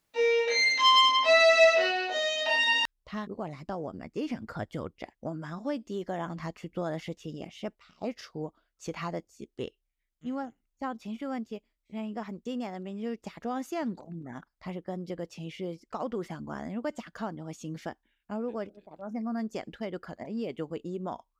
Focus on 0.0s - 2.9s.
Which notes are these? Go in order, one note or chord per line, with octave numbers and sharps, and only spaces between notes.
A#4
C7
C6
E5
F#4
D#5
A#5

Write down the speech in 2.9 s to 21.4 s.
他如果来到我们精神科就诊，我们会第一个让他去做的事情也是排除其他的疾病，因为像情绪问题，像一个很经典的病就是甲状腺功能，它是跟这个情绪高度相关的。如果甲亢，你就会兴奋；然后如果这个甲状腺功能减退，就可能也就会 emo，